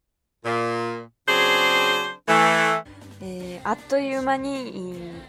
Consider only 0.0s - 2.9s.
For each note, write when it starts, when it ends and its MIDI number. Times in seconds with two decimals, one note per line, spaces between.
0.45 1.01 46
1.29 2.12 49
1.29 2.12 54
1.29 2.12 60
1.29 2.12 62
1.29 2.12 68
1.29 2.12 72
2.28 2.76 52
2.28 2.76 57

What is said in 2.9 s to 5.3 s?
诶，Atu Mani